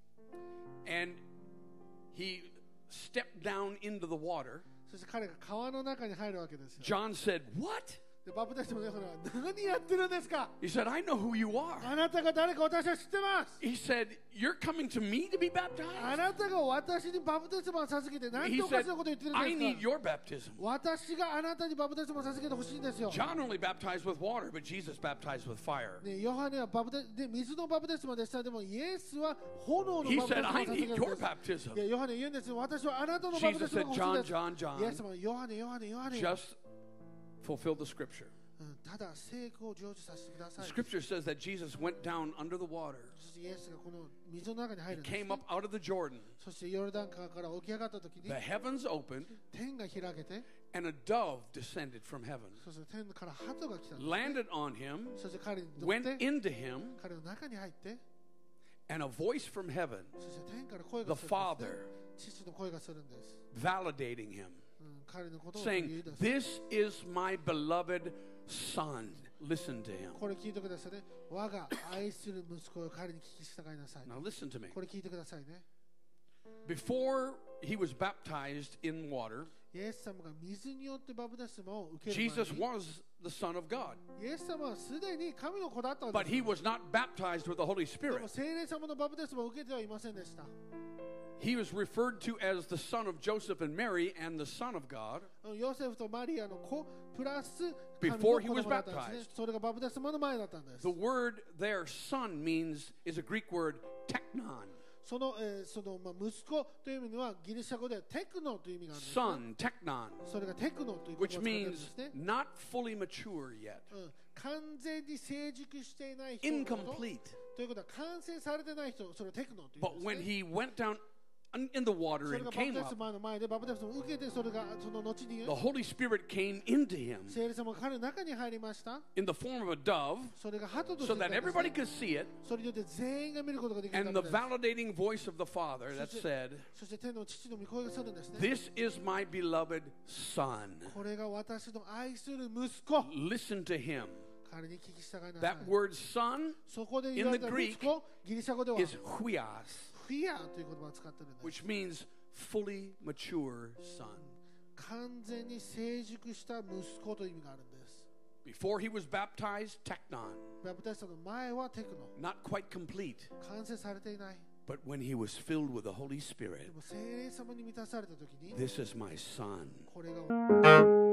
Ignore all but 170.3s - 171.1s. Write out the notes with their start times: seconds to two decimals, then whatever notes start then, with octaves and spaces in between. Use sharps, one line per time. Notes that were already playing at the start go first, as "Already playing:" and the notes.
Already playing: A#3
170.49 G#3
170.64 D#3
170.78 G#3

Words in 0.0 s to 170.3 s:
and he stepped down into the water. そして彼が川の中に入るわけですよ。John said, What? でバプテスマのヨハネは何やってるんですか He said, I know who you are. あなたが誰か私は知ってます。He said, You're coming to me to be あ baptized? なたが私にバプテスマを授けて何 He ておか said, しなこと言ってる I ん need ですか your baptism. 私があなたにバプテスマを授けてほしいんですよ。John only baptized with water, but Jesus baptized with fire. ね、ヨハネはバプテで水のバプテスマでしたでもイエスは炎の He バプテス said, マを I 授け need るん your です。baptism. いやヨハネ言うんですよ私はあなたのバプテスマが欲しいんです Jesus said, John, John, John. イエス様はヨハネヨハネヨハネ、 Just fulfill the scripture. Uh, the scripture says that Jesus went down under the water. He came up out of the Jordan. The heavens opened, and a dove descended from heaven, landed on him, went into him, and a voice from heaven, the Father, validating him saying, This is my beloved son. Listen to him. now listen to me. Before he was baptized in water, Jesus was the Son of God. But he was not baptized with the Holy Spirit. 聖霊様のバプテスマを受けてはいませんでした。He was referred to as the son of Joseph and Mary and the Son of God. ヨセフとマリアの子プラス神 Before の he 子 was 供だったんですね baptized.。それがバプテスマの前だったんです The。word there, son, means is a Greek word, teknon. その,、えーそのまあ、息子という意味にはギリシャ語でテクノという意味があるんです、ね。Son, teknon, それがテクノという言葉を which 使っているんで means すね。not fully mature yet, うん、完全に成熟していない人のこと incomplete. ということは完成されてない人、それをテクノという But んです、 when ね。he went down in the water and came up. The Holy Spirit came into him in the form of a dove so that everybody could see it. And the validating voice of the Father that said, This is my beloved Son. Listen to him. That word son in the Greek is huios. フィアという言葉を使ってるんです which means fully mature son. 完全に成熟した息子という意味があるんです Before he was baptized, teknon, バプテスマの前はテクノ not quite complete. 完成されていない but when he was filled with the Holy Spirit, this is my son,